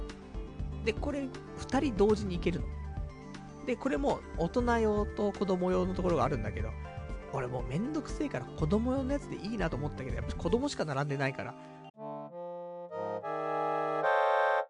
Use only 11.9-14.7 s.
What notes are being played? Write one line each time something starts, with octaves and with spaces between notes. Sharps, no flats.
D3 A3
F3
G#2 F3 A#4 D#5
D#3 G#4 D5 E5 G#5
A4 C5 C#5 D#5 F5 G5